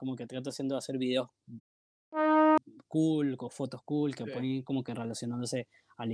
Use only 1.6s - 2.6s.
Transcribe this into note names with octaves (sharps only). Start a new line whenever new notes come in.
D#4